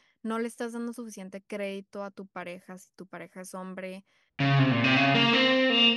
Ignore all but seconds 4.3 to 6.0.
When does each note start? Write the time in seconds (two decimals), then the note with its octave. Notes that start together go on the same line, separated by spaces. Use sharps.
4.40 C#3
4.59 C3
4.71 A#2
4.84 C3
4.96 C#3
5.15 A#3
5.33 C4
5.70 A#3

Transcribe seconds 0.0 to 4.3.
no le estás dando suficiente crédito a tu pareja si tu pareja es hombre,